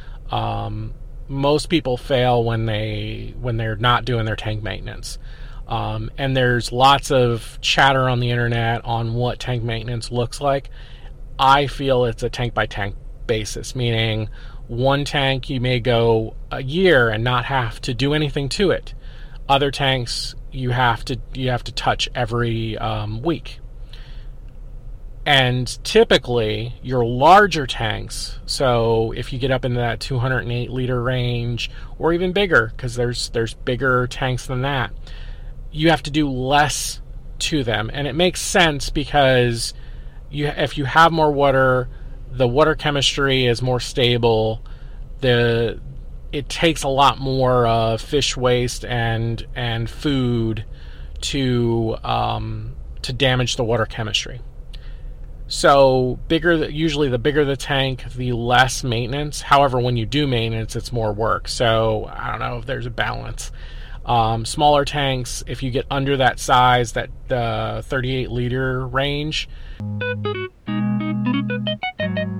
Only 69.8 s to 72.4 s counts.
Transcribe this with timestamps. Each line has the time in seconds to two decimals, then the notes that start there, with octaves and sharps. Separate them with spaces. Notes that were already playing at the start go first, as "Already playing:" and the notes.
Already playing: G#2
70.01 B4
70.25 G#4
70.35 F#4
70.67 B2 G#3 D#4
71.00 D#4
71.26 B3
71.34 C#4
71.50 B4
71.67 D#5
71.83 F#5
71.99 G#2 D#5
72.03 F#3
72.17 D#5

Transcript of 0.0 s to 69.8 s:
um, most people fail when they when they're not doing their tank maintenance. Um, and there's lots of chatter on the internet on what tank maintenance looks like. I feel it's a tank by tank basis, meaning one tank you may go a year and not have to do anything to it. Other tanks you have to you have to touch every um, week. And typically, your larger tanks, so if you get up into that 208 liter range or even bigger, because there's there's bigger tanks than that, you have to do less to them, and it makes sense because you if you have more water, the water chemistry is more stable. The it takes a lot more uh, fish waste and and food to um, to damage the water chemistry. So bigger, usually the bigger the tank, the less maintenance. However, when you do maintenance, it's more work. So I don't know if there's a balance. Um, smaller tanks, if you get under that size, that uh, 38 liter range,